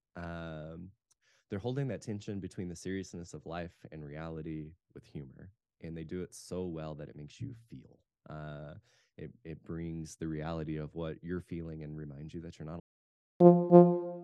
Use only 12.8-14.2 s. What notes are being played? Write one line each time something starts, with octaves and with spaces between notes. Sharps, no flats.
F3
F3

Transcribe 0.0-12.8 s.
um, they're holding that tension between the seriousness of life and reality with humor and they do it so well that it makes you feel uh, it, it brings the reality of what you're feeling and reminds you that you're not